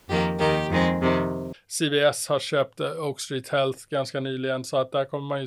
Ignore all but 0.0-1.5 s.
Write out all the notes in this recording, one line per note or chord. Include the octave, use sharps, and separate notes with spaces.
F2 D#3 A#3 G4
D#2 D#3 A#3 G4
F2 D#3 G#3 C4
F2 C3 D#3